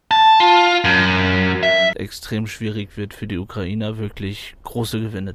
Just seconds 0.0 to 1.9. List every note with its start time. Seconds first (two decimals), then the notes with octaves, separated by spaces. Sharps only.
0.11 A5
0.40 F4
0.84 F#2
1.63 E5